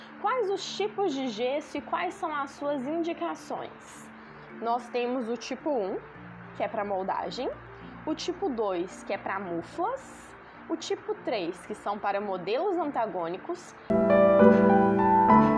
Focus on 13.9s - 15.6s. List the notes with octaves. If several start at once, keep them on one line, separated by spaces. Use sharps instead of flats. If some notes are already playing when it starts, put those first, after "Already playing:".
Already playing: A2 E3 G3 E5
D5
A2 G3 B4
G5
A5
D3 A3 B5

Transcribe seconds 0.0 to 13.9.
Quais os tipos de gesso e quais são as suas indicações? Nós temos o tipo 1, que é para moldagem, o tipo 2, que é para muflas, o tipo 3, que são para modelos antagônicos,